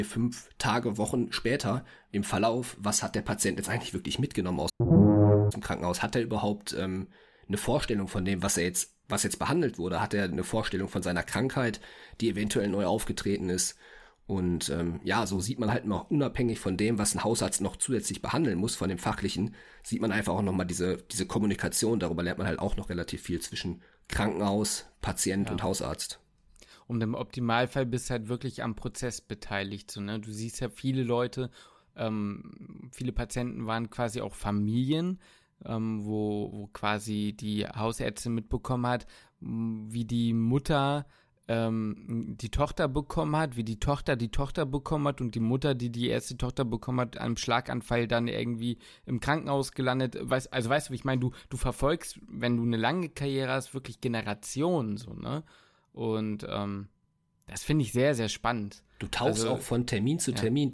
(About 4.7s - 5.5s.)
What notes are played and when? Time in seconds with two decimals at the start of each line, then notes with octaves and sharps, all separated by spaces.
4.80 A#2
4.85 F2
4.91 E3
4.96 G2
5.01 G#2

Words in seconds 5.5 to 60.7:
dem Krankenhaus? Hat er überhaupt ähm, eine Vorstellung von dem, was er jetzt, was jetzt behandelt wurde? Hat er eine Vorstellung von seiner Krankheit, die eventuell neu aufgetreten ist? Und ähm, ja, so sieht man halt noch unabhängig von dem, was ein Hausarzt noch zusätzlich behandeln muss, von dem Fachlichen, sieht man einfach auch nochmal diese, diese Kommunikation. Darüber lernt man halt auch noch relativ viel zwischen Krankenhaus, Patient ja. und Hausarzt. Und im Optimalfall bist halt wirklich am Prozess beteiligt. So, ne? Du siehst ja viele Leute, ähm, viele Patienten waren quasi auch Familien, ähm, wo, wo quasi die Hausärztin mitbekommen hat, wie die Mutter ähm, die Tochter bekommen hat, wie die Tochter die Tochter bekommen hat und die Mutter, die die erste Tochter bekommen hat, einem Schlaganfall dann irgendwie im Krankenhaus gelandet. Weiß, also weißt du, ich meine, du, du verfolgst, wenn du eine lange Karriere hast, wirklich Generationen so, ne? Und ähm, das finde ich sehr, sehr spannend. Du tauchst also, auch von Termin zu Termin, ja.